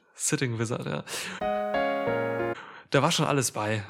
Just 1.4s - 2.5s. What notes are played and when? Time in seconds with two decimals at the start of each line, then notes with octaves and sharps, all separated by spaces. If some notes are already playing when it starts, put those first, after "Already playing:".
1.41 G#3 D#5 F#5
1.74 C#4 C#5 F5
2.07 A#2 A#4 C#5
2.39 F4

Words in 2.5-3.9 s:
Da war schon alles bei.